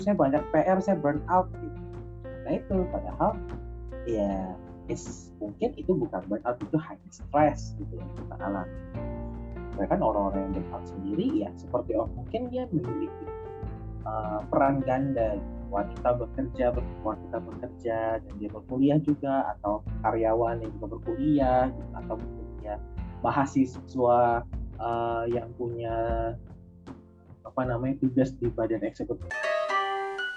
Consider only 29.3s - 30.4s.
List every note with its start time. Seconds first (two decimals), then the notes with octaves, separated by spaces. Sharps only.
29.31 D#5 A5
29.43 C#5 D#5 E5
29.69 D4 G4 B5
30.18 F#6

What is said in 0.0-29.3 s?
saya banyak PR, saya burnout gitu. Nah itu padahal ya is mungkin itu bukan burnout itu hanya stres gitu yang kita alami. Bahkan orang-orang yang burnout sendiri ya seperti oh mungkin dia memiliki uh, peran ganda wanita bekerja wanita bekerja dan dia berkuliah juga atau karyawan yang juga berkuliah gitu, atau mungkin dia mahasiswa uh, yang punya apa namanya tugas di badan eksekutif